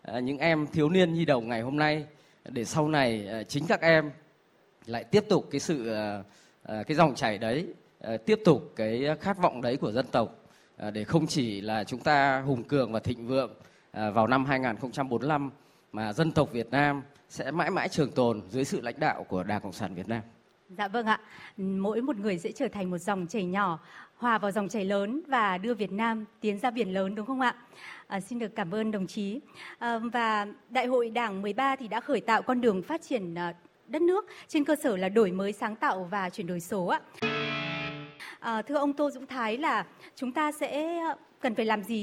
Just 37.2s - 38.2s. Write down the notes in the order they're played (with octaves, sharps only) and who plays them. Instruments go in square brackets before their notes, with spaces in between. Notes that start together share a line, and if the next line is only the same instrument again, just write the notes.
[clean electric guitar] D3 [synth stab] A#3 A4 [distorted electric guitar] G#4 E5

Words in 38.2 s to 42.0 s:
À, thưa ông Tô Dũng Thái là chúng ta sẽ ờ, cần phải làm gì